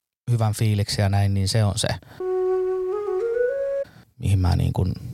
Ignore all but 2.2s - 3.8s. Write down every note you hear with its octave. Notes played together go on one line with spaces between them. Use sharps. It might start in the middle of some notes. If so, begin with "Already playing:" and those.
Already playing: F#4
G#4
F#4
A#4
B4
C#5